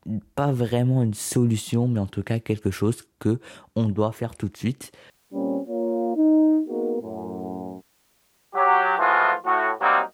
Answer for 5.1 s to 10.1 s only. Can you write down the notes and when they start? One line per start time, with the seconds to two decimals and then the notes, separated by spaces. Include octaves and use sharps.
5.33 A#2 G3 A#3 C4 C#4
5.68 A#3 F4 C#5
6.16 D#4
6.68 A#3 B3 D#4 F#4 G#4 A#4
7.01 F#2 A2
8.55 F#3 G4
8.98 A2 E3 F3 G#3 F4 F#4
9.45 A2 F#4
9.81 F#3 G3 A#3 C4 D#4 G4